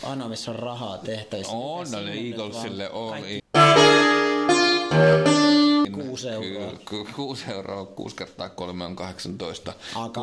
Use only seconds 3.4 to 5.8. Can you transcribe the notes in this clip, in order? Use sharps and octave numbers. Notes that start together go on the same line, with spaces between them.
D3 D4 E4
D4 G#4 A#4
F4
D#2
D4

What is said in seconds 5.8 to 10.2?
in. kuusi euroa. Ky- euroa, kuusi kertaa kolme on 18. Alkaa